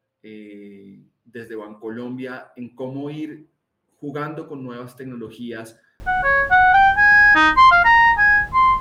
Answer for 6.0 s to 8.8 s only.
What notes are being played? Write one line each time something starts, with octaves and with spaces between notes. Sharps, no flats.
F#5
C#5
F#5
G5
G#5
D#4
C6
F5
A#5
G#5
C6